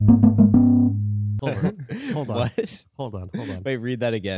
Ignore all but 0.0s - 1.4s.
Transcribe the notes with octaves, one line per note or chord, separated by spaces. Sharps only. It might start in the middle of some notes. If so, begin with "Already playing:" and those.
Already playing: G#2
A#3 C4
A3 B3
G#3 A#3
B3 C#4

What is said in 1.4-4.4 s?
Hold on. Hold on. What? hold on, hold on, Wait, read that again.